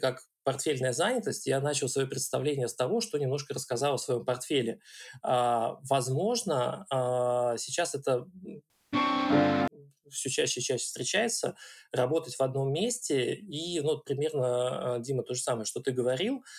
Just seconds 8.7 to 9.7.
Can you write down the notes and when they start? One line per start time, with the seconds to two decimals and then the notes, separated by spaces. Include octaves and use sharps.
8.94 C4 D4 C#6
9.30 G2 D3 F4